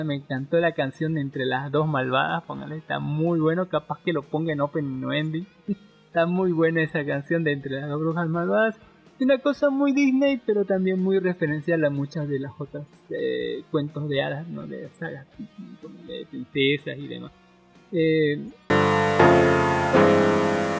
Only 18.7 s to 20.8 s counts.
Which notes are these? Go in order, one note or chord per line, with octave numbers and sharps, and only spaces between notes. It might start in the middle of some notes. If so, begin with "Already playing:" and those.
Already playing: G2 D3 F3
F2 C#3 F3 A3
G2 E3 G#3 C4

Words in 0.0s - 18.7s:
Me encantó la canción entre las dos malvadas, póngale, está muy bueno, capaz que lo ponga en Open no Ending. está muy buena esa canción de entre las dos brujas malvadas. Una cosa muy Disney, pero también muy referencial a muchas de las otras eh, cuentos de hadas, ¿no? de sagas de princesas y demás. Eh,